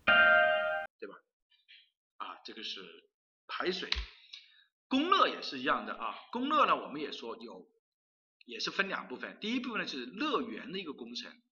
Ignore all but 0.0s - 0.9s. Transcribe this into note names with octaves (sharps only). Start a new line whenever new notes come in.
D#5 F5 G5